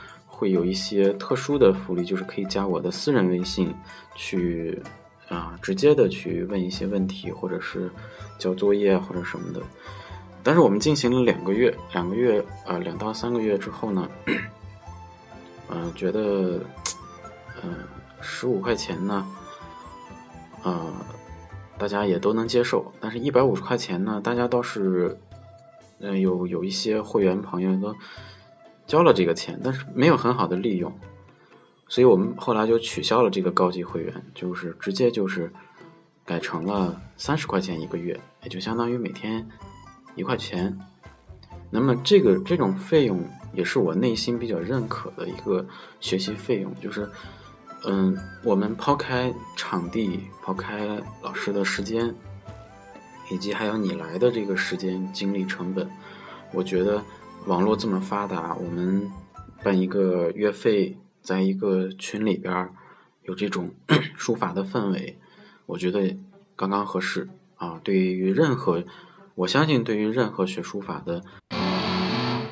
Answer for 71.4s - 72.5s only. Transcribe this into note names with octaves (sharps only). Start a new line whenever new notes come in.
F#2 F#3 A3 C4
D4
E4
F#2 F#3 A3
B2 A3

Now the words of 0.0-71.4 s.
会有一些特殊的福利，就是可以加我的私人微信去啊，直接的去问一些问题，或者是交作业或者什么的。但是我们进行了两个月，两个月啊，两到三个月之后呢，嗯，觉得嗯，十五块钱呢，呃，大家也都能接受，但是一百五十块钱呢，大家倒是。嗯，有有一些会员朋友都交了这个钱，但是没有很好的利用，所以我们后来就取消了这个高级会员，就是直接就是改成了三十块钱一个月，也就相当于每天一块钱。那么这个这种费用也是我内心比较认可的一个学习费用，就是嗯，我们抛开场地，抛开老师的时间。以及还有你来的这个时间、精力成本，我觉得网络这么发达，我们办一个月费，在一个群里边有这种书法的氛围，我觉得刚刚合适啊。对于任何，我相信对于任何学书法的